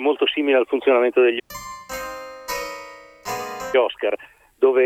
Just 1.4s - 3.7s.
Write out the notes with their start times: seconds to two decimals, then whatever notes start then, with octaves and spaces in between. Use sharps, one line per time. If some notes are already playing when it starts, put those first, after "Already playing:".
1.50 D5 C6
1.90 C4 D#4 F5
2.48 D#4 A#4 B4 C#5 D#5 E5
3.25 G#3 A#3 B3 D4 F5
3.60 C4